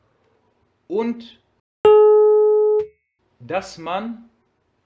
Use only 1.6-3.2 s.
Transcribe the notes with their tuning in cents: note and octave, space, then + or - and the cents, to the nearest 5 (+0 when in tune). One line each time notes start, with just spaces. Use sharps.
G#4 +40